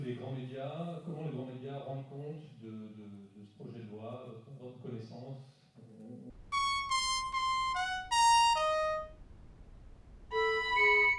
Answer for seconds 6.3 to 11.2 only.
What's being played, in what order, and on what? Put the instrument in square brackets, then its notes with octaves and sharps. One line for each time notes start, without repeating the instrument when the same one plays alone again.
[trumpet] C#6
C6
C6
F#5
A#5
D#5
[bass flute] A4 [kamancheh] B5
[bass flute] G#4 [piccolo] C#7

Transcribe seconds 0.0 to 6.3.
les grands médias, comment les grands médias rendent compte de, ce projet de loi, votre connaissance on,